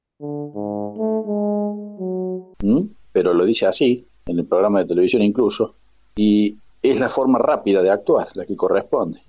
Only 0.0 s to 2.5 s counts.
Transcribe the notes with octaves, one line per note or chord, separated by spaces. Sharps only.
D3
G#2
A3
G#3
F#3